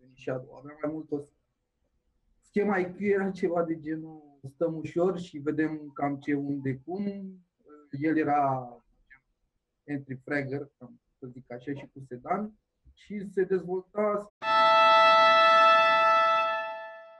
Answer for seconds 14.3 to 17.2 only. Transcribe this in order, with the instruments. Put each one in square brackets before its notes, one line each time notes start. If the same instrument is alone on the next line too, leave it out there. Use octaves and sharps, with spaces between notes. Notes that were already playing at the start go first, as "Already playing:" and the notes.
[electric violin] E5 A5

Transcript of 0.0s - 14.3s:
veni Shadow. Avea mai mult o schema IQ era ceva de genul stăm ușor și vedem cam ce, unde, cum. El era entry fragger, cam să zic așa, și cu sedan și se dezvolta